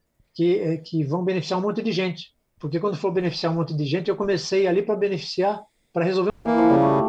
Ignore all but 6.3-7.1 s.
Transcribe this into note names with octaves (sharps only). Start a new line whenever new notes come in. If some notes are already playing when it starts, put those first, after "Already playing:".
E3 A#3
F3
C#3 G3
A3